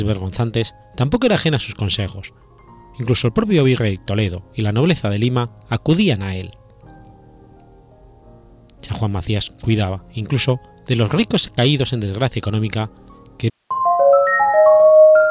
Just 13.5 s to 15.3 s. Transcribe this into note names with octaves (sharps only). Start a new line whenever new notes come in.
C6
F5
C#5
E6
A#6
G#5
D#5
C#6
D#5
D#5
F6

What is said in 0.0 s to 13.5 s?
vergonzantes tampoco era ajena a sus consejos. Incluso el propio virrey Toledo y la nobleza de Lima acudían a él. San Juan Macías cuidaba, incluso, de los ricos caídos en desgracia económica que